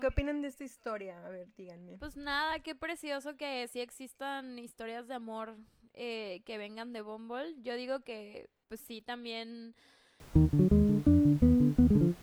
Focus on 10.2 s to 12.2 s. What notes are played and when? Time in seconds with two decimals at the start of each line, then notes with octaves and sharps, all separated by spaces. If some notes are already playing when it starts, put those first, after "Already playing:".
10.35 D#2 D#3
10.53 D3
10.59 F#3
10.71 D#2 G#3
10.89 D3
11.06 F2 D4
11.25 D3
11.42 D#2 B3
11.60 D3
11.78 D#2 B3
11.90 G#3
11.95 D3
12.01 F3